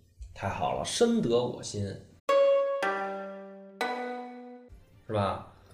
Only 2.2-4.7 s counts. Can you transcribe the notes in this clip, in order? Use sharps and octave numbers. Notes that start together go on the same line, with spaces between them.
C#5
G3
B3